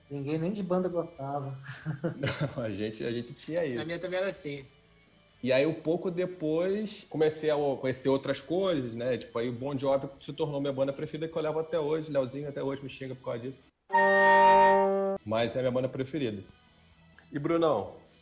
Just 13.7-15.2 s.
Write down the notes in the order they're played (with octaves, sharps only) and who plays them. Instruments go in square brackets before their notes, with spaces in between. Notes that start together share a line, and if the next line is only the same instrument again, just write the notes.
[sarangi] G3 [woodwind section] A#5